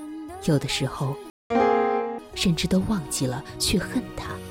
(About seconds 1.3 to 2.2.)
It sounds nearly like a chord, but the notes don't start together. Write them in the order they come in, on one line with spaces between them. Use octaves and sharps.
A#3 C4 G#4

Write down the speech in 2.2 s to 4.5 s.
甚至都忘记了去恨他。